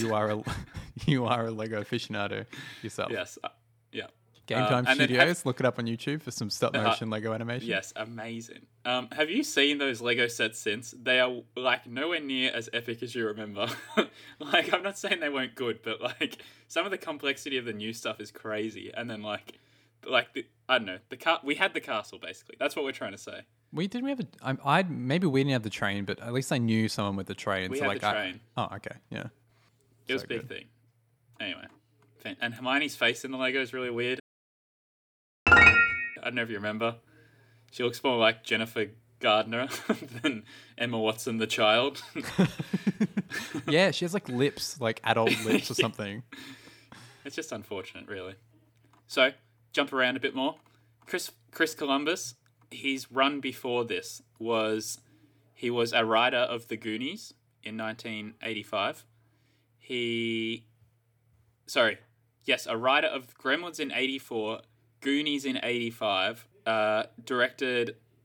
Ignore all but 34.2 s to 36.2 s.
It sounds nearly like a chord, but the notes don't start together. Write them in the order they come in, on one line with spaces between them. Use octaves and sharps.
E7 F6 A#6 C#7 D#7